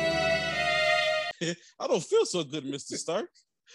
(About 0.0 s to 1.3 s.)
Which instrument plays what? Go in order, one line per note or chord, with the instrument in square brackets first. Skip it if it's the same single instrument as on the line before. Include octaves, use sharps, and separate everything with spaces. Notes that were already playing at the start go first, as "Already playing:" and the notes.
Already playing: [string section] D2 C#3 E3 G3 E5 F#5
D#5 F5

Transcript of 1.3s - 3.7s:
I don't feel so good, Mister Stark.